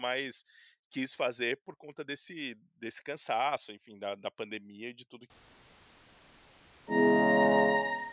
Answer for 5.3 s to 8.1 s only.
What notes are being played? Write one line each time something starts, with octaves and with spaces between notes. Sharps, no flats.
E2 C#3 G#3 A#5